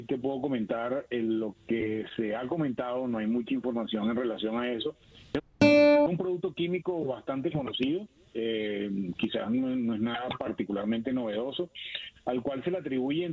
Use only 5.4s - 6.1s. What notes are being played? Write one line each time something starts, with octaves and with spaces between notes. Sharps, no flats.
D4